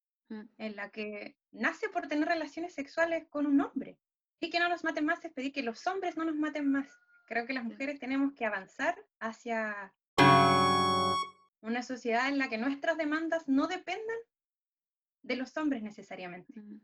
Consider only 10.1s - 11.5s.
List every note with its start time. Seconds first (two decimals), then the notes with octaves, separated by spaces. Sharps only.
10.18 G2 C#3 F#3 C#6